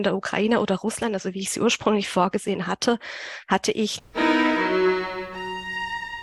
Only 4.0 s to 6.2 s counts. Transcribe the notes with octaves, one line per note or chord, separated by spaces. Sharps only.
B3 D#4 E4 A#4
F#3
A#5